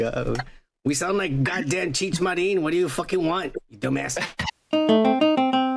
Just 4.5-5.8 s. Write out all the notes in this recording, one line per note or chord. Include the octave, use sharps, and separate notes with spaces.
D#4
A3
C4
D#4
C4
C4